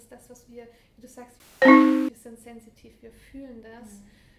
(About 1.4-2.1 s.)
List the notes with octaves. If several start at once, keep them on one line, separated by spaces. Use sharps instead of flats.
C4 D#4 C5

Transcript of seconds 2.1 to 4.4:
wir sind sensitiv, wir fühlen das. Mhm.